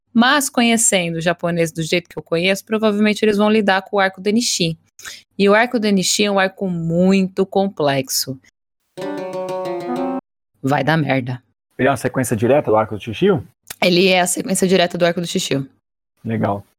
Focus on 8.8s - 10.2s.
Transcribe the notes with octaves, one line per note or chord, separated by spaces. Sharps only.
F#3 G3 D4
F#3
F#3
F#3
F3
F3
B3
F#3 C4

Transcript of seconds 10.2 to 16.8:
Vai dar merda. Ele é uma sequência direta do arco do Shishio? Ele é a sequência direta do arco do Shishio. Legal.